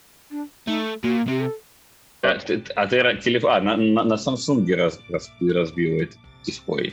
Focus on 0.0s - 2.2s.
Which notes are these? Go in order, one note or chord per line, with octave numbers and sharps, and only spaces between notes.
D4
A3 D#4
A#2 F#4
C3 G4
A4